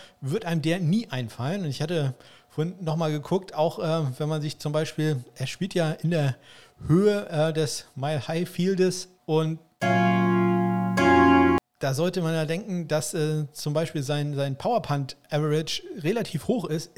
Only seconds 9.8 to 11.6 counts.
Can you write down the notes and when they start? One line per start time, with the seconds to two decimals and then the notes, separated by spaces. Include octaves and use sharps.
9.81 A#2 F#3 A#3 C#4 F4
10.97 F2 F3 A#3 C#4 D#4 F4 F#4